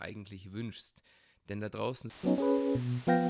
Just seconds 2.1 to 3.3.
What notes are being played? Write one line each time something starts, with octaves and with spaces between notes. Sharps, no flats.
F#3 B3 C#4 D#4
C#4 G#4 B4
B2
F3 B3 F5 G5 A#6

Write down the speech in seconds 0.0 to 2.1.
eigentlich wünschst. Denn da draußen